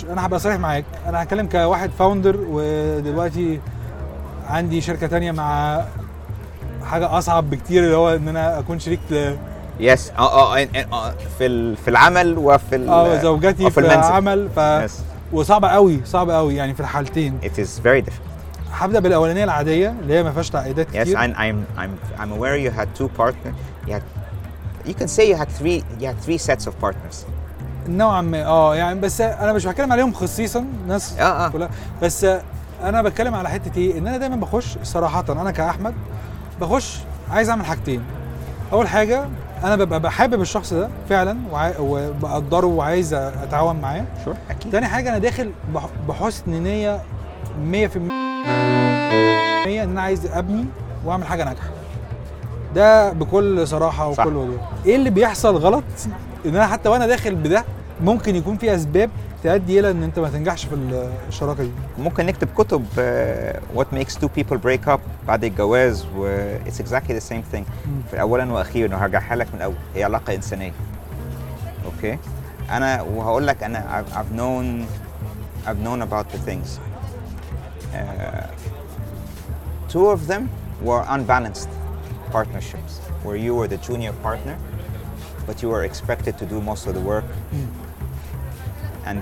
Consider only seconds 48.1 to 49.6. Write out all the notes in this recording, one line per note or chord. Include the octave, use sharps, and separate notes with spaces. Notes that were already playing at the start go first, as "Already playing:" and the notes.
Already playing: C4
B2 D4
A2 E4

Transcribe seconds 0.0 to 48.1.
أنا هبقى صريح معاك. أنا هتكلم كواحد فاوندر ودلوقتي عندي شركة تانية مع حاجة أصعب بكتير اللي هو إن أنا أكون شريك ل- yes. آه آه في في العمل وفي آه زوجتي في المنزل. عمل ف yes. وصعبه قوي صعبه قوي يعني في الحالتين. It is very difficult هبدأ بالأولانية العادية اللي هي ما فيهاش تعقيدات Yes, كتير I'm, I'm, I'm, I'm aware you had two partners. You had, you can say you had three, you had three sets of partners. نوعا ما آه يعني بس أنا مش بتكلم عليهم خصيصا ناس آه، آه. كلها بس أنا بتكلم على حتة إيه إن أنا دايما بخش صراحة أنا كأحمد بخش عايز أعمل حاجتين أول حاجة أنا ببقى بحابب الشخص ده فعلا وبقدره وعايز أتعاون معاه Sure. أكيد. تاني حاجة أنا داخل بح- بحسن نية 100% إن